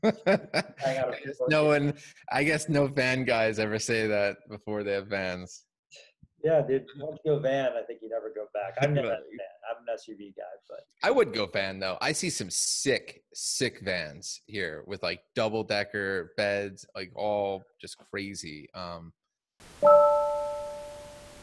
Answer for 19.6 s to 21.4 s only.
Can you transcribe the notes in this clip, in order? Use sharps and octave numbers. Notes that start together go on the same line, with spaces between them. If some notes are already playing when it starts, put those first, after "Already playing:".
D5 A5 E6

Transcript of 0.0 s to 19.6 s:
no one, I guess no van guys ever say that before they have vans. Yeah, dude. Once you go van, I think you never go back. I'm not a van. I'm an SUV guy, but I would go van though. I see some sick, sick vans here with like double decker beds, like all just crazy. Um,